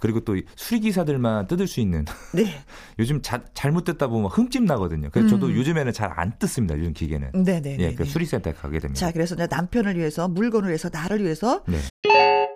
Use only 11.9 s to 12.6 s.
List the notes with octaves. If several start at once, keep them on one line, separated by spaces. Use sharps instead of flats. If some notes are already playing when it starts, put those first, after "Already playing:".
G#4 C#5 F#5 A5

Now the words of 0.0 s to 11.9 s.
그리고 또이 수리기사들만 뜯을 수 있는 네, 요즘 자, 잘못 뜯다 보면 흠집 나거든요. 그래서 저도 요즘에는 잘 안 뜯습니다. 요즘 기계는. 음. 네네. 예, 그 수리센터에 가게 됩니다. 자, 그래서 남편을 위해서 물건을 위해서 나를 위해서 네.